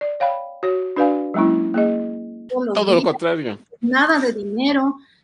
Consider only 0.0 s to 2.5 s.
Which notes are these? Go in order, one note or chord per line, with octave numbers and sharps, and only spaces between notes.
D5
C#5 F5 G5 B5
F#4 C#5
D4 F#4 B4 D5 F5 G#5
F#3 G#3 A#3 C#4 E4
A#3 G#4 D#5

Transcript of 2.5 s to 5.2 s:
todo lo contrario. Nada de dinero